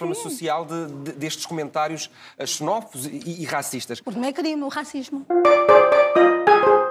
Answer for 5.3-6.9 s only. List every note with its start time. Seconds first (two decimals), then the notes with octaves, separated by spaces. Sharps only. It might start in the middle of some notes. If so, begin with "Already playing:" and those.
Already playing: F4
5.45 D5 D6
5.69 G#4 C5 D5 D6
5.92 D5 D6
6.15 F4 D#5 D#6
6.47 G#4 G#5
6.63 G#4 C5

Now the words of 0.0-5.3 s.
sim. problema social de, de, destes comentários eh, xenófobos e, e, racistas. Porque não é crime o racismo.